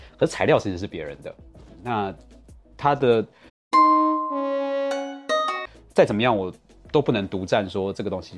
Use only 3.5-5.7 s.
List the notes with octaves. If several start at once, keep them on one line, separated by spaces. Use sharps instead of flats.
D#4 C6
C#4
F#5
D#5
F#4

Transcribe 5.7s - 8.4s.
再怎么样，我都不能独占说这个东西。